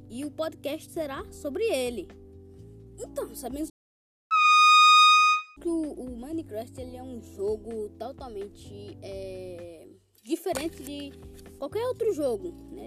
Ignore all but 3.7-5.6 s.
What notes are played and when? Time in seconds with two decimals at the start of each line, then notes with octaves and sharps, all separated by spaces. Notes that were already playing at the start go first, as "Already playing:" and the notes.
4.34 D#6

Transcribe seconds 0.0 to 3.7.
e o podcast será sobre ele. Então, sabemos